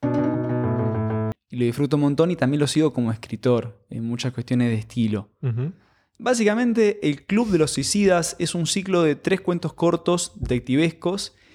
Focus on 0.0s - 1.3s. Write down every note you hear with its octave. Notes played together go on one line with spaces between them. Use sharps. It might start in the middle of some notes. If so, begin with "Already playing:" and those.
B2 D4
B2 D4
D#4
B2
D#4
B2
A2
A2
A2
A2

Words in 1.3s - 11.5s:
y lo disfruto un montón y también lo sigo como escritor en muchas cuestiones de estilo. Básicamente, El Club de los Suicidas es un ciclo de tres cuentos cortos detectivescos